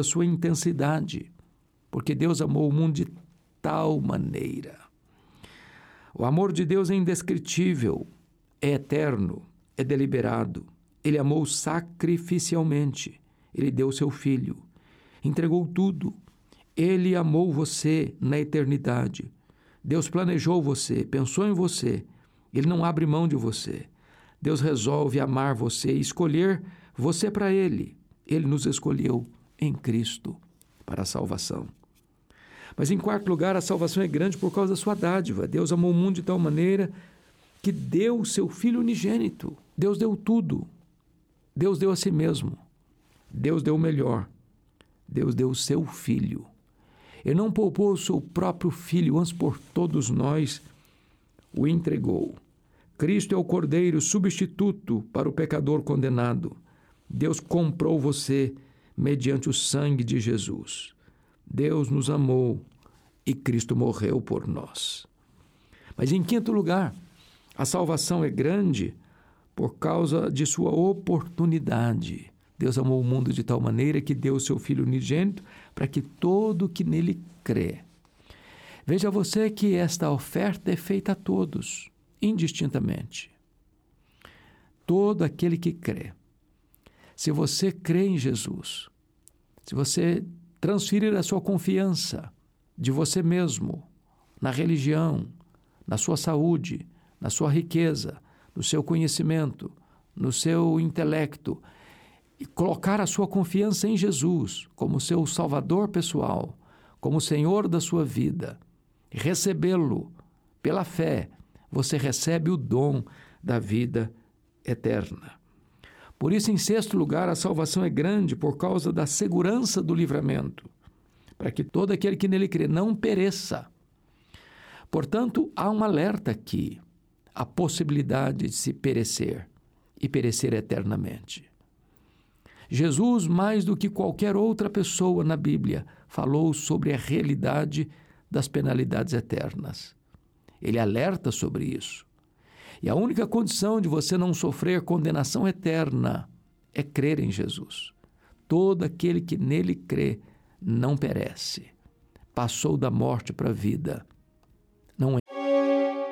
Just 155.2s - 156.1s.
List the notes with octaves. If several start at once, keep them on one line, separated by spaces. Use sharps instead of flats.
C#4 G4 C#5